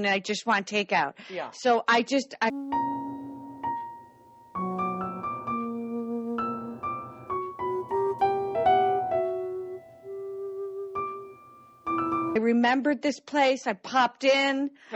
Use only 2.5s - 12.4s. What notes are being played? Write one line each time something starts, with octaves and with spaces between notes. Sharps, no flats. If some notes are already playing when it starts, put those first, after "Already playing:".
Already playing: C#4
A#5
A#5
F#3 C#6
D6
E6
D6
A#3 D6
E6
D6
F#4 C#6
F#4 B5
G4 A#5
G4 G5
A#4 E5
G4 F#5
F#4 E5
G4
D6
E4 D6
E6
D6